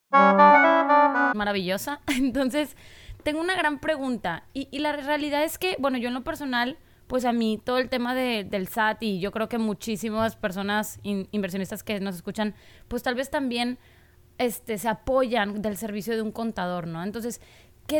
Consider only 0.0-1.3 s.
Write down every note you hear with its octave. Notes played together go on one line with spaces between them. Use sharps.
G3 C#4 C#5
D4 D5
C#4 F#5
E4 E5
D4 D5
B3 B4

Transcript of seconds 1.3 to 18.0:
maravillosa. Entonces, tengo una gran pregunta y, y la realidad es que, bueno, yo en lo personal, pues a mí todo el tema de, del SAT y yo creo que muchísimas personas inversionistas que nos escuchan, pues tal vez también este, se apoyan del servicio de un contador, ¿no? Entonces, ¿qué